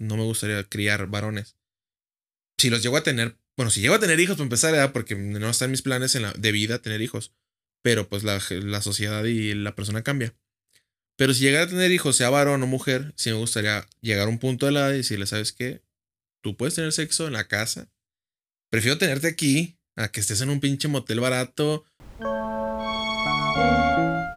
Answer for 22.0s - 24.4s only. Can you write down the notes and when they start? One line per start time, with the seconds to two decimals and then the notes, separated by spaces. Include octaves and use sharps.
22.22 A3 C#5 G6
22.84 C#6
23.26 D3 E5 F#5
23.56 D#2 A#3 B3 C#4 F5
23.97 E3